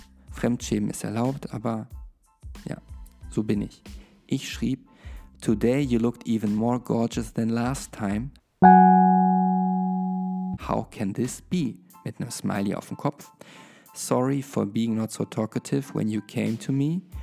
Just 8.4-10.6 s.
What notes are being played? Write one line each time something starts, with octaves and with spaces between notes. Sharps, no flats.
F#3 F#5 G#5